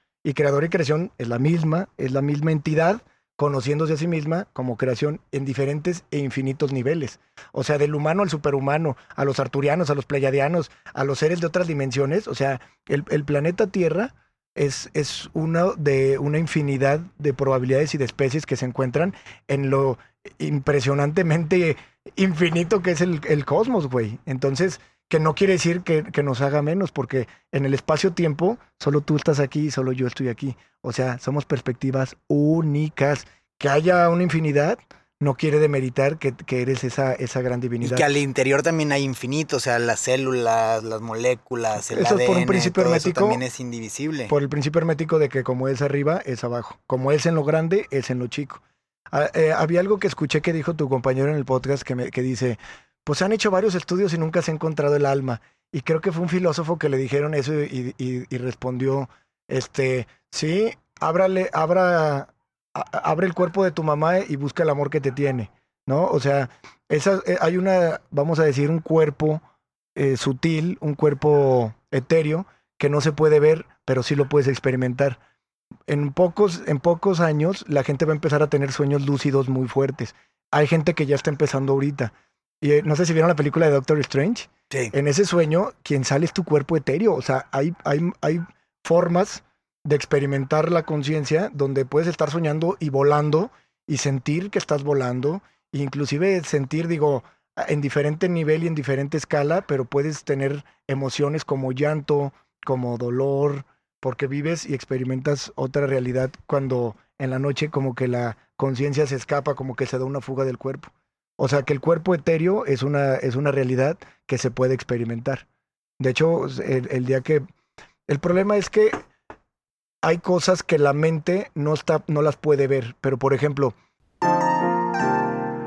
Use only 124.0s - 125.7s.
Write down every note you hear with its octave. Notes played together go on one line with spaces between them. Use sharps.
D3 F3 C4 D#4 A5
A#5
F3 A#3 F4
G5
C3 D#3 G3 A#3 F4 A5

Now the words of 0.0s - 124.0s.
y creador y creación es la misma, es la misma entidad, conociéndose a sí misma como creación en diferentes e infinitos niveles. O sea, del humano al superhumano, a los arturianos, a los pleiadianos, a los seres de otras dimensiones. O sea, el, planeta Tierra es, es una de una infinidad de probabilidades y de especies que se encuentran en lo impresionantemente infinito que es el, el cosmos, güey. Entonces, que no quiere decir que, que nos haga menos, porque en el espacio-tiempo solo tú estás aquí y solo yo estoy aquí. O sea, somos perspectivas únicas. Que haya una infinidad no quiere demeritar que, que eres esa, esa gran Y divinidad. que al interior también hay infinito, o sea, las células, las moléculas, el Eso es por un principio todo eso hermético. también es indivisible. Por el principio hermético de que como es arriba, es abajo. Como es en lo grande, es en lo chico. Ah, eh, había algo que escuché que dijo tu compañero en el podcast que, me, que dice, pues han hecho varios estudios y nunca se ha encontrado el alma. Y creo que fue un filósofo que le dijeron eso y, respondió, este, sí, ábrale, abra, abre el cuerpo de tu mamá y busca el amor que te tiene, ¿no? O sea, esa, eh, hay una, vamos a decir, un cuerpo eh, sutil, un cuerpo etéreo que no se puede ver, pero sí lo puedes experimentar. En pocos, en pocos años la gente va a empezar a tener sueños lúcidos muy fuertes. Hay gente que ya está empezando ahorita. Y eh, no sé si vieron la película de Doctor Strange. Sí. En ese sueño, quien sale es tu cuerpo etéreo. O sea, hay, hay, hay formas de experimentar la conciencia donde puedes estar soñando y volando y sentir que estás volando. E inclusive sentir, digo, en diferente nivel y en diferente escala, pero puedes tener emociones como llanto, como dolor, porque vives y experimentas otra realidad cuando en la noche como que la conciencia se escapa, como que se da una fuga del cuerpo. O sea que el cuerpo etéreo es una, es una realidad que se puede experimentar. De hecho, el, el día que... El problema es que hay cosas que la mente no, está, no las puede ver, pero por ejemplo,